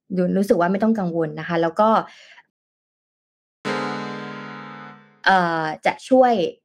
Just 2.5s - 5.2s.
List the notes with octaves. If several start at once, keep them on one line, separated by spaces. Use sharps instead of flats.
D3 G#3 B3 G#4 A#4 C5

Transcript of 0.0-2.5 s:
รู้สึกว่าไม่ต้องกังวลนะคะ แล้วก็